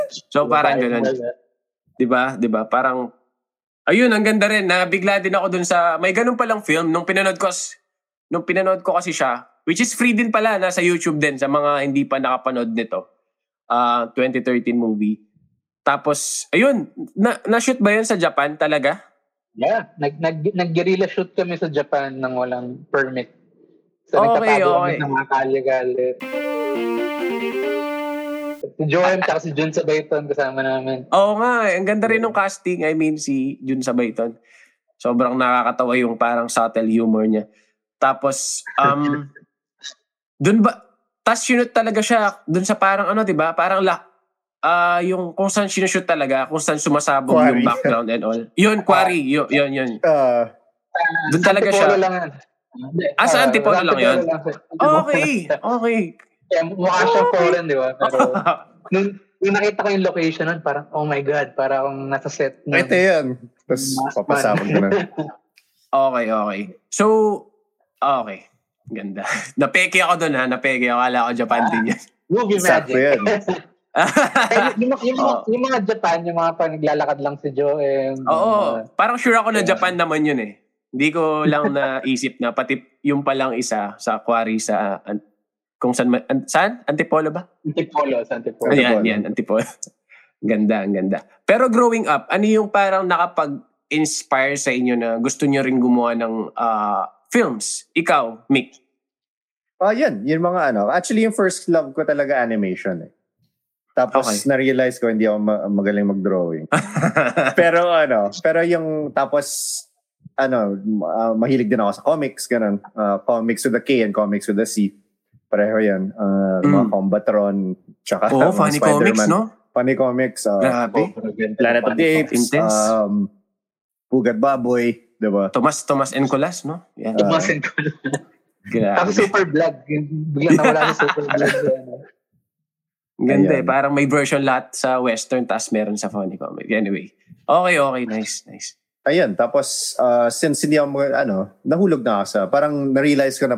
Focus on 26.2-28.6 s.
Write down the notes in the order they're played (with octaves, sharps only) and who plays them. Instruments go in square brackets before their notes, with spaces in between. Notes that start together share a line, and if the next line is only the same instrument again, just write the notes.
[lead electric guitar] C4
[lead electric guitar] D4 [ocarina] C5
[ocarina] C5
A#4
G#4
[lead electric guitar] A#3 [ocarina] F4
[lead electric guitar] D4
[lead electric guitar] C4 [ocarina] F4
[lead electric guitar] A#3 [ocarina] G4
[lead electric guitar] A#3 [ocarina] G4
[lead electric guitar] C4 [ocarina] G4
[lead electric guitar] D4 [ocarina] G#4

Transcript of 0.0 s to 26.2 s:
So, parang ganun. 'Di ba? 'Di ba? Parang Ayun, ang ganda rin. Nabigla din ako dun sa may ganun palang film nung pinanood ko nung pinanood ko kasi siya, which is free din pala nasa YouTube din sa mga hindi pa nakapanood nito. Ah, 2013 movie. Tapos ayun, na na-shoot ba 'yun sa Japan talaga? Yeah, nag, nag, nag-guerrilla shoot kami sa Japan nang walang permit. So, Okay, nagtatago okay. kami sa mga kalye-kalye.